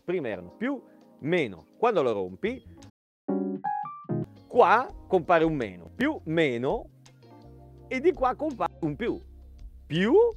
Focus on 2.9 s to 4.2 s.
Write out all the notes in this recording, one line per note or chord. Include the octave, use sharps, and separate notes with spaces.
G3 C#4 D4 F#4
G5 G#5
D6
B2 D#3 G#3 D#4 F4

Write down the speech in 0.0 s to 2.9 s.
Prima erano più, meno. Quando lo rompi,